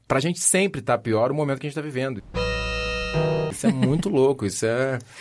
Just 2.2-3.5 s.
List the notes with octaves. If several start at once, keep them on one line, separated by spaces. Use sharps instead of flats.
A1 F#3 B4 D#5 E6 F6 A#6
G2 B2 D#3 E3